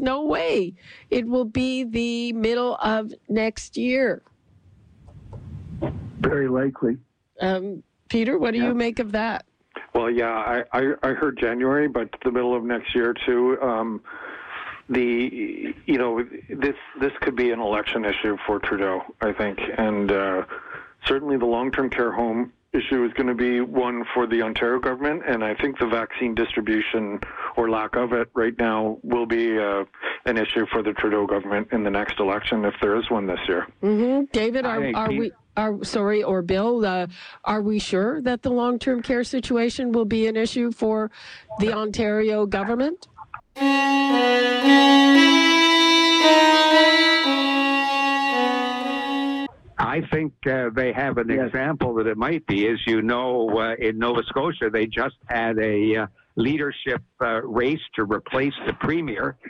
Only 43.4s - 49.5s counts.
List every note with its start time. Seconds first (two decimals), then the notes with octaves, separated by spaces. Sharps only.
43.57 C#4
44.11 B3
44.63 C#4
45.16 E4
46.21 D#4
46.73 E4
47.26 C#4
48.31 B3
48.83 C#4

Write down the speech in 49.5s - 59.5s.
I think uh, they have an yes. example that it might be. As you know, uh, in Nova Scotia, they just had a uh, leadership uh, race to replace the premier,